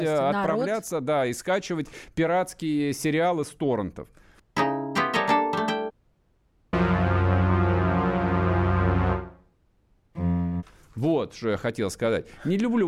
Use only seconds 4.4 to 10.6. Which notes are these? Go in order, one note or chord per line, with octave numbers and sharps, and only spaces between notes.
C#3 D#4 E4
B3 E4 F4 G4 G5
G3 A4 A#4 C#5 D#5 E5
A#3 D4 A4
G3 A3
E4 G5
C2 F#2 F3
F2